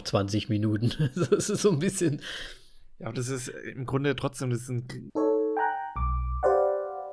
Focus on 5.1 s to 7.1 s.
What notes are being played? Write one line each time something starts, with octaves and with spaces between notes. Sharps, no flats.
D#4 A4 C#5
G5 G#5 A#5 F#6
B1 D6
G4 B4 C5 D5 F5 F#5